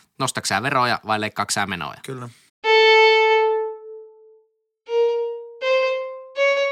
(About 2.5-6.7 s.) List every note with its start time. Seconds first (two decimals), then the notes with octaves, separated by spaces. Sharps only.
2.65 A4
4.87 A#4
5.62 C5
6.37 C#5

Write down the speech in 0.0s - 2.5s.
nostatko sä veroja vai leikkaatko sä menoja. Kyllä.